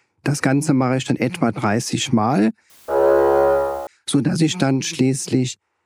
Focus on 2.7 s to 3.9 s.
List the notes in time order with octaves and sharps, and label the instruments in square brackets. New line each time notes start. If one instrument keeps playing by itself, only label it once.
[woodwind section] C#2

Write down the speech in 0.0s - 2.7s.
Das Ganze mache ich dann etwa 30 Mal,